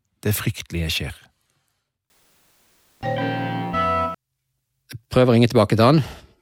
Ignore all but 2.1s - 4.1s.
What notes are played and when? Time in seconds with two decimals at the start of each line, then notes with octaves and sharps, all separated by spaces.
3.03 A#2 D#3 C5 C#5 G5
3.18 F3 C#4 A#4 G5
3.73 F2 B3 B4 E5